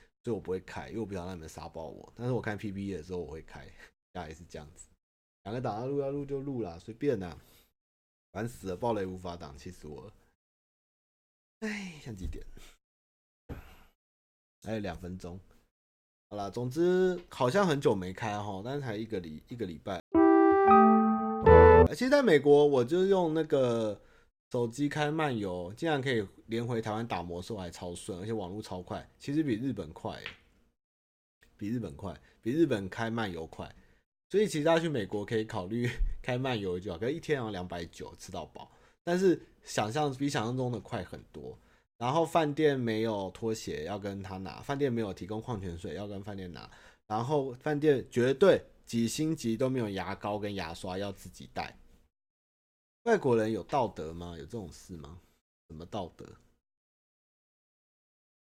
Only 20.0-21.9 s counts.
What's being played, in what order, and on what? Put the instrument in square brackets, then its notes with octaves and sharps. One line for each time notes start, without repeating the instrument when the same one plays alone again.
[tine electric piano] E4 [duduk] G4
[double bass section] A3 [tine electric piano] G5 D#6
[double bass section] E2 [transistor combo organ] A4 [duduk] B4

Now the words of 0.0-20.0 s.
所以我不会开，因为我不想让你们杀爆我。但是我看 PVE 的时候我会开，大概是这样子。两个档要录要录就录啦，随便啦。烦死了，暴雷无法挡，气死我了。哎，现在几点？还有两分钟。好啦，总之好像很久没开哈，但是才一个礼一个礼拜。